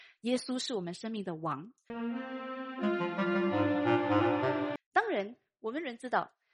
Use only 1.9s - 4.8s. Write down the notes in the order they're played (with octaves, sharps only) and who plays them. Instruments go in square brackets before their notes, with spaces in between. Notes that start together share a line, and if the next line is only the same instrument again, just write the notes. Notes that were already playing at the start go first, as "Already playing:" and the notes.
Already playing: [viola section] A#3
C4
[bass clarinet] G#3 [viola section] F4
[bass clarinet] F3
[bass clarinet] G3 [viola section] F4
[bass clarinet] G3
[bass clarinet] G#2 [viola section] D4
[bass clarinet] A#2
G#2
A#2
C3